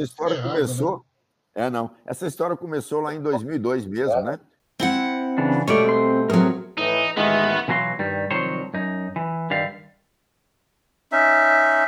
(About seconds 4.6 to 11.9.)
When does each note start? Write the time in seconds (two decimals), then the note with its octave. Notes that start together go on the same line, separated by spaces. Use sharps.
4.79 C4 E4 F#5
5.38 C#3 E3 D4
5.68 B2 G3 A3 C#5 D5
5.85 C4 C6
6.30 A2 F#3 C4 G#4 A#4
6.78 A2 E3 D#4
7.17 A1 D#3 G#3 B3 E5
7.68 B2 E3 F#3 F#4 F5 C6
7.99 G2 D#3 G3
8.31 C2 D#3 F3 F#3 C5 C#5
8.74 F#2 D#4
9.16 E3
9.50 G2 D3 D#3 G3 F5
11.12 C#4 D#4 E5